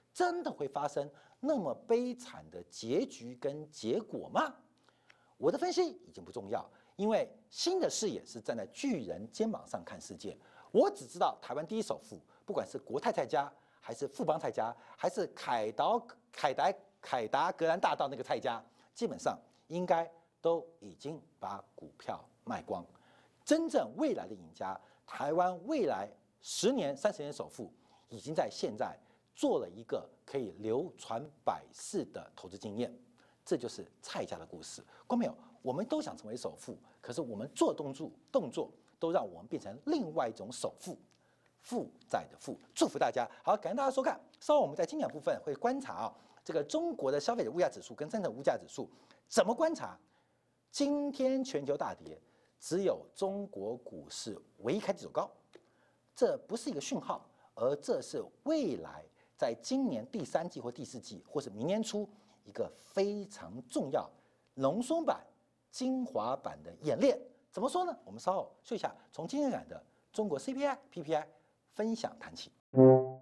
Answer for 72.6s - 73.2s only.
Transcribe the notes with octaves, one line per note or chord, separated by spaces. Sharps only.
C3